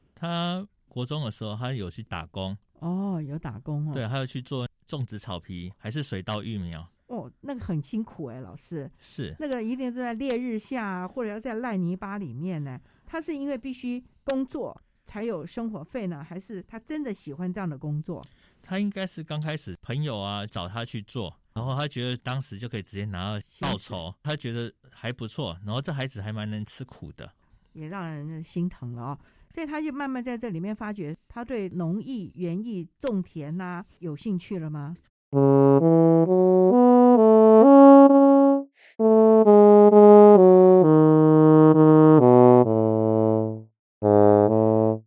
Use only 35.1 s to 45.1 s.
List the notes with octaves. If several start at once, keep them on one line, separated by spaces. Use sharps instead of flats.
C#3
E3
F#3
B3
A3
C#4
C#4
A3
G#3
G#3
F#3
D#3
D#3
B2
A2
G#2
A2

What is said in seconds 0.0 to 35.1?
他。国中的时候，他有去打工哦，有打工哦。对，还有去做种植草皮，还是水稻育苗哦，那个很辛苦哎，老师是那个一定是在烈日下，或者要在烂泥巴里面呢。他是因为必须工作才有生活费呢，还是他真的喜欢这样的工作？他应该是刚开始朋友啊找他去做，然后他觉得当时就可以直接拿到报酬，他觉得还不错。然后这孩子还蛮能吃苦的，也让人心疼了哦。所以他就慢慢在这里面发觉，他对农艺、园艺、种田呐有兴趣了吗？